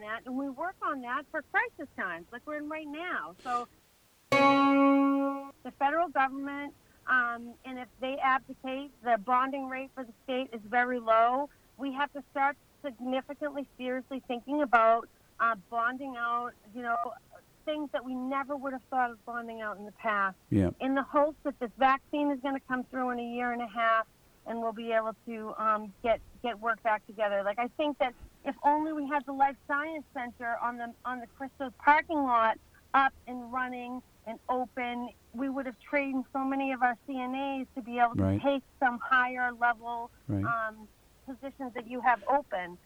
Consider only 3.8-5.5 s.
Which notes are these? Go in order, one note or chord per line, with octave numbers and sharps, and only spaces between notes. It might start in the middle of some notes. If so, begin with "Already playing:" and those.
C#4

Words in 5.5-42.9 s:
the federal government um, and if they abdicate, the bonding rate for the state is very low. We have to start significantly, seriously thinking about uh, bonding out, you know, things that we never would have thought of bonding out in the past. Yeah. In the hopes that this vaccine is going to come through in a year and a half, and we'll be able to um, get get work back together. Like I think that if only we had the Life Science Center on the on the Christos parking lot up and running and open, we would have trained so many of our CNAs to be able to right. take some higher level right. um, positions that you have open.